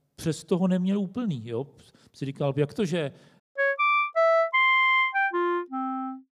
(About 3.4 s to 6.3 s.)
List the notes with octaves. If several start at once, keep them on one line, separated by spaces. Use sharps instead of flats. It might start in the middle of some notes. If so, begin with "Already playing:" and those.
C#5
D6
E5
C6
G5
F4
C4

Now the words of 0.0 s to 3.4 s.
přes toho neměl úplný. Jo? Si říkal, jak to, že